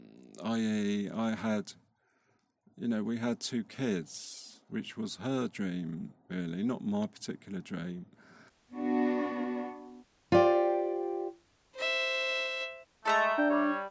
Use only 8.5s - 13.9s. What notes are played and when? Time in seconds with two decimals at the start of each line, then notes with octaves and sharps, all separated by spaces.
8.74 B3 D4 F#4
10.32 F4 G4 C5 D5 G5
11.76 C5 E5
13.05 G#3 A3 A4 E5 A5 A#5
13.38 D4 G5
13.50 G3 C#5